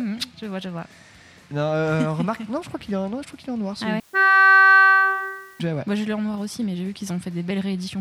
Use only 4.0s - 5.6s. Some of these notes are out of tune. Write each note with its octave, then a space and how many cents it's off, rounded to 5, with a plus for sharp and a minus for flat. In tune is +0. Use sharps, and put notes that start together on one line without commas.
G4 -30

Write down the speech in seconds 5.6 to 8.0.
que ouais. Moi je l'ai en noir aussi, mais j'ai vu qu'ils ont fait des belles rééditions